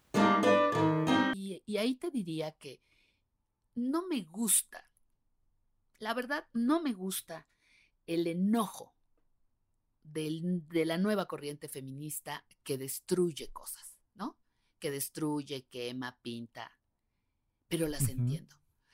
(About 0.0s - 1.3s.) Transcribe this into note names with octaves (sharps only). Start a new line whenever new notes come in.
G3 G#3 A#3 D4 D#4
D4 B4 D5
D3 D#3
G3 C4 D#4